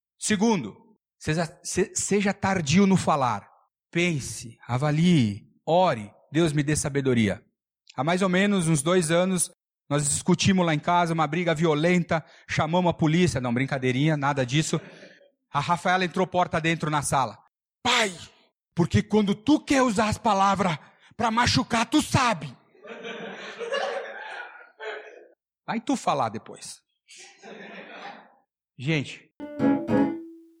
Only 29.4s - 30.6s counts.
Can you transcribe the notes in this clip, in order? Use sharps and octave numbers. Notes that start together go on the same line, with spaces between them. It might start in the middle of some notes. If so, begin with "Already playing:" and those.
Already playing: D4
D2 C#3 E3 G#3
D2 C#3 E3 G#3 D#4
D4